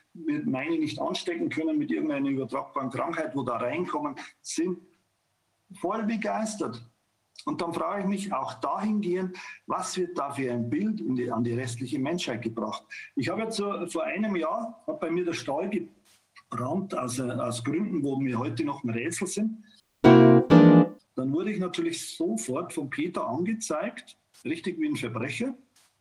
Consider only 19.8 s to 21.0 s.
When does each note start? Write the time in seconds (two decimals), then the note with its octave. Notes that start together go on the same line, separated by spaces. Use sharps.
20.04 C3 A#3 C4 E4 F#4 A#4
20.50 E3 F3 G#3 A#3 D4 D#4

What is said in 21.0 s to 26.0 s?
Dann wurde ich natürlich sofort von Peter angezeigt, richtig wie ein Verbrecher